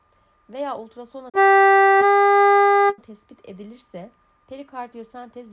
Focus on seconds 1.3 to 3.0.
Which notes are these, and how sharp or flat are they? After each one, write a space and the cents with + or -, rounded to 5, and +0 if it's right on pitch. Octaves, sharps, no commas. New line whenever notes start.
G4 -5
G4 +45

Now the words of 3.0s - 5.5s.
tespit edilirse perikardiyosentez